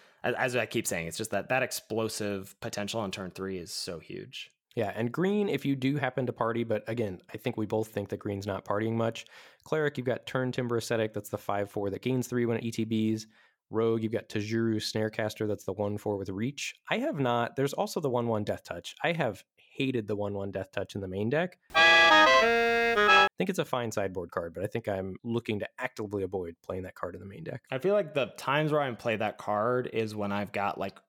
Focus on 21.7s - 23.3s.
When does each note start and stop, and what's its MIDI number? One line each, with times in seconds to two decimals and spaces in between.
21.76 22.08 76
21.76 22.08 80
21.76 22.08 86
22.11 22.22 63
22.11 22.22 80
22.11 22.22 87
22.26 22.41 72
22.26 22.41 76
22.41 22.96 58
22.96 23.07 56
23.08 23.23 55
23.08 23.23 80
23.08 23.23 88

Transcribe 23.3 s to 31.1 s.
I think it's a fine sideboard card, but I think I'm looking to actively avoid playing that card in the main deck. I feel like the times where I play that card is when I've got like